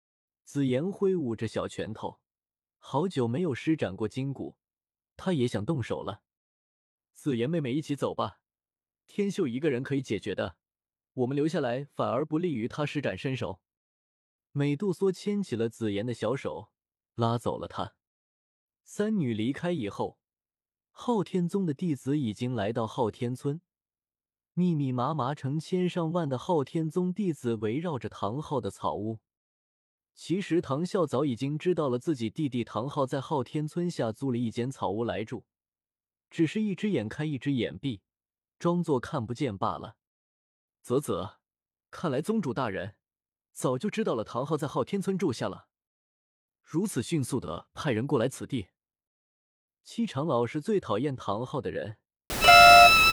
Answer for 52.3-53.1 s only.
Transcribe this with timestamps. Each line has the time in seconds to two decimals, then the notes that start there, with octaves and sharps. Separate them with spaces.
52.44 D5 F5 E6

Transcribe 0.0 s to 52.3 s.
紫妍挥舞着小拳头，好久没有施展过筋骨，她也想动手了。紫妍妹妹，一起走吧。天秀一个人可以解决的，我们留下来反而不利于他施展身手。美杜莎牵起了紫妍的小手，拉走了她。三女离开以后，昊天宗的弟子已经来到昊天村。密密麻麻成千上万的昊天宗弟子围绕着唐昊的草屋。其实唐啸早已经知道了自己弟弟唐昊在昊天村下租了一间草屋来住，只是一只眼开一只眼闭，装作看不见罢了。啧啧，看来宗主大人早就知道了唐昊在昊天村住下了，如此迅速的派人过来此地。七长老是最讨厌唐昊的人，